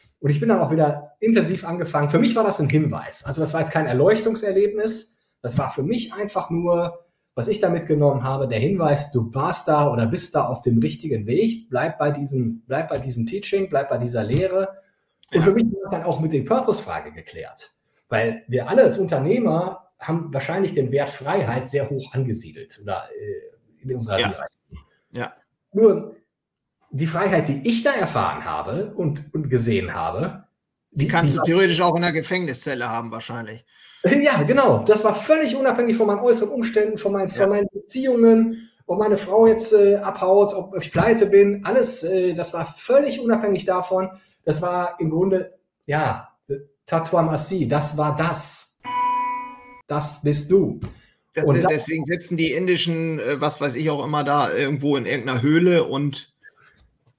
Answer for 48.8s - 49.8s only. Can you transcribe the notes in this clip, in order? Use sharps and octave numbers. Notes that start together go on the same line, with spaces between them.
B3 C#4 B5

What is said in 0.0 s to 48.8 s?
Und ich bin dann auch wieder intensiv angefangen. Für mich war das ein Hinweis. Also das war jetzt kein Erleuchtungserlebnis. Das war für mich einfach nur was ich da mitgenommen habe, der Hinweis, du warst da oder bist da auf dem richtigen Weg, bleib bei diesem, bleib bei diesem Teaching, bleib bei dieser Lehre. Und für mich ist das dann auch mit der Purpose-Frage geklärt. Weil wir alle als Unternehmer haben wahrscheinlich den Wert Freiheit sehr hoch angesiedelt oder äh, in unserer ja. ja. Nur die Freiheit, die ich da erfahren habe und, und gesehen habe, die, kannst du theoretisch auch in der Gefängniszelle haben, wahrscheinlich. Ja, genau. Das war völlig unabhängig von meinen äußeren Umständen, von meinen, ja. von meinen Beziehungen, ob meine Frau jetzt äh, abhaut, ob ich pleite bin. Alles, äh, das war völlig unabhängig davon. Das war im Grunde, ja, Tatua Massi, das war das.